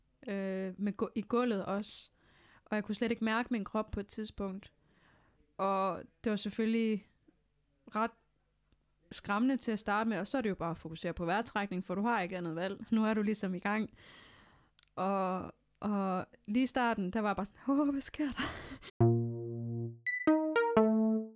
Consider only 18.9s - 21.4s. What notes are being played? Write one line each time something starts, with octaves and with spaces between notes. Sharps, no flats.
A#2
B6
D#4
A#4
A3